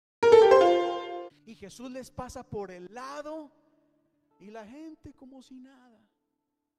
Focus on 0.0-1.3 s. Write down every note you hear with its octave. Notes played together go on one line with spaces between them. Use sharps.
A#4
A4
G4
C5
F4